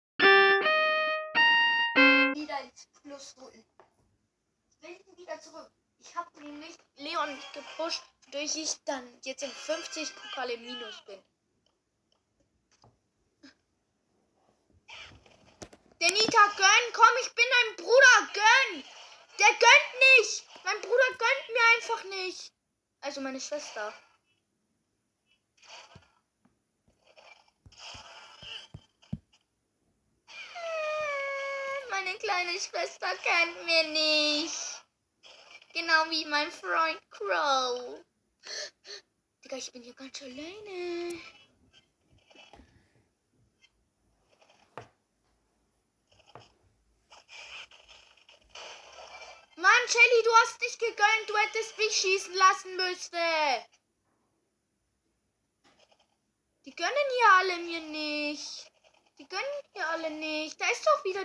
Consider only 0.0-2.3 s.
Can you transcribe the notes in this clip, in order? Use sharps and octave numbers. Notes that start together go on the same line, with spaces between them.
G4 A6
D#5
A#5
C#4 C5